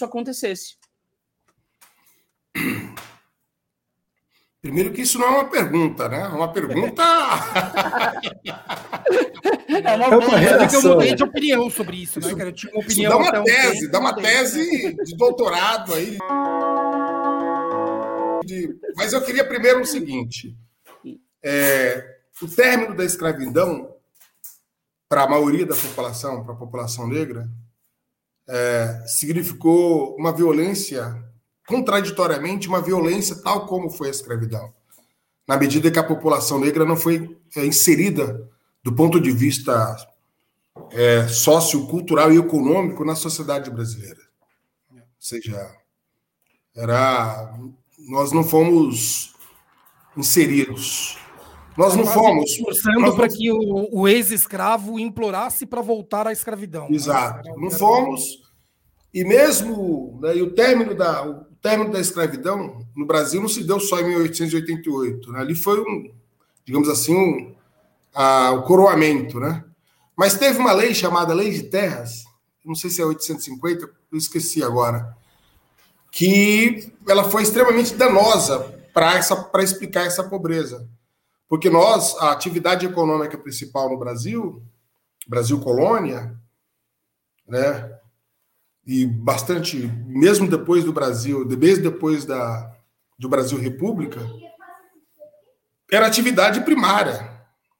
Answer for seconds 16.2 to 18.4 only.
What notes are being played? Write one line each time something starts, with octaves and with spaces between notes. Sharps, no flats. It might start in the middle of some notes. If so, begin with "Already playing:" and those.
Already playing: F#3
C#4
E3
C#4
C#4
C#4
E3
C#4
E3
E3
A2
A2
A2
A3